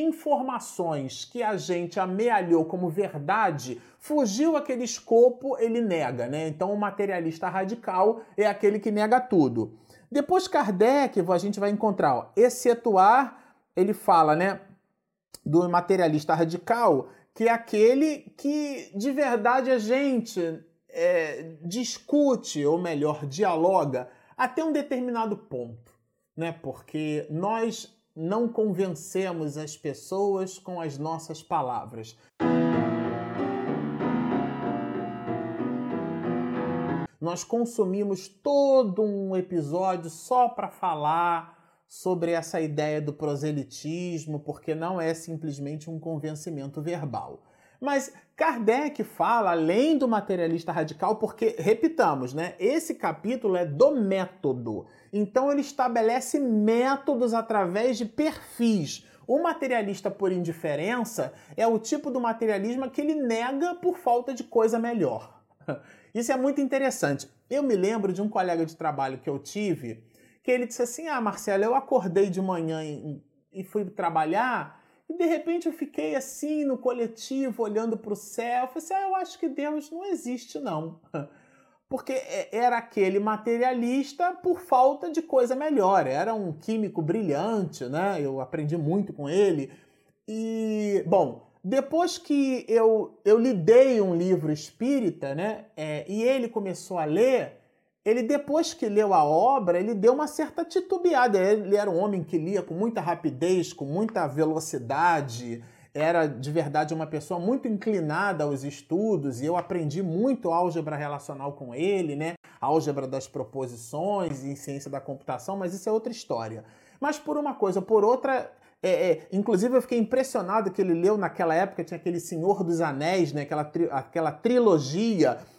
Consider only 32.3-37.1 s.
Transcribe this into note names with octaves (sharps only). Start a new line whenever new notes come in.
E2 C#3 E3 B3 E4
A#1 A#2 A#3 E4
A#1 A#2 F#3
B1 B2 F#3 C#4 G4
D2 D3 A#3 C#4
E1 D2 C#3 E3 B3
C#2 C#3 F#3 C#4 F#4
C#2 B2 A#3 D4
C#2 B2 F#3
B1 A#2 A#3 E4
C#3 F#3 B3 D4
G2 E3 A#3 E4
A#1 A#2 F#3 B3
G1 F#2 E3 B3
C#3 E3